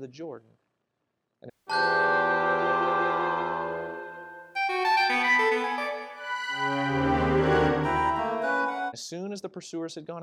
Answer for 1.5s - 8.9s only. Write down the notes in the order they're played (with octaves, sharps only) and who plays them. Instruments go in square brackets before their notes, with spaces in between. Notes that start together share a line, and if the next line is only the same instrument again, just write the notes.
[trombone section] E2 [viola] F4 C5 [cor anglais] G4 [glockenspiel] A5 F#6 G6
[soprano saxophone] G5
F#4
A5
G5
B3
B5
A4
B3
G#5
D5
[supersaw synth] B5 F#6
C#3 G5
D#2 C4 G4
D3 D4 F#4 A#4 F#6 G#6
[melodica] E4 G5 A#5
A3 A#3
C#4 B4
F#5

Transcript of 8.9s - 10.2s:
as soon as the pursuers had gone